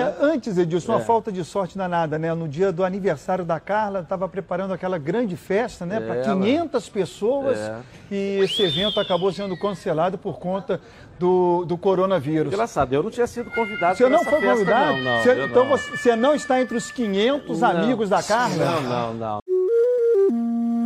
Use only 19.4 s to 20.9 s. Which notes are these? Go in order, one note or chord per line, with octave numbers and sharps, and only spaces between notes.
F#4
A#4
B4
A#4
G4
A#3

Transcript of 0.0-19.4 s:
É, antes, Edilson, é. uma falta de sorte danada, né? No dia do aniversário da Carla, estava preparando aquela grande festa, né? É, Para 500 pessoas. É. E esse evento acabou sendo cancelado por conta do, do coronavírus. Engraçado, eu não tinha sido convidado Você não foi festa, convidado? Não, não, você, então não. Você, não está entre os 500 não, amigos da Carla? Não, não, não.